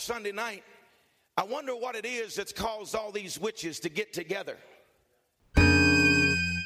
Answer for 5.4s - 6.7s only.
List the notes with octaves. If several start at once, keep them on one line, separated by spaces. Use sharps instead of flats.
F2 C#3 A#3 D4 G6 D#7